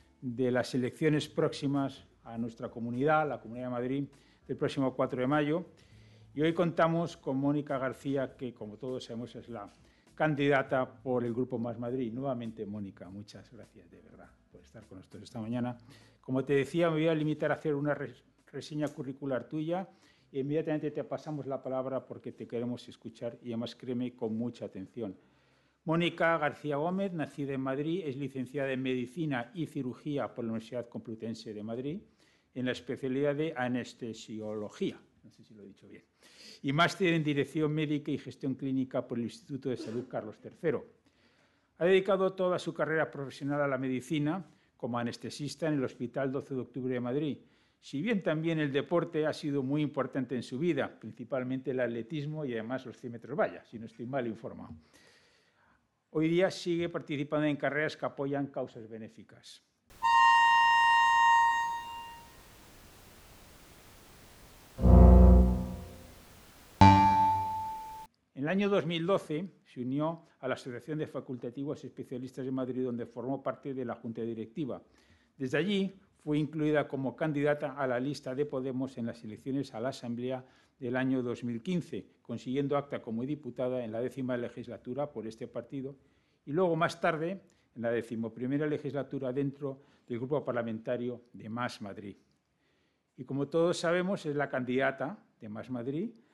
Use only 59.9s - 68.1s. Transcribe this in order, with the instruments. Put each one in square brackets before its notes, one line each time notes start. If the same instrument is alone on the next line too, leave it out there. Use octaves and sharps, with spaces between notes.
[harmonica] A#5 C6
[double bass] B1 F2
[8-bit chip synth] G2 [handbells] A5